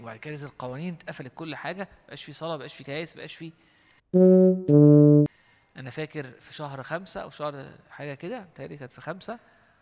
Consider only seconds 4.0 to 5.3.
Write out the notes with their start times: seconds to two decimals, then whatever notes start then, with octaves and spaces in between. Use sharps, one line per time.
4.14 F#3
4.69 D3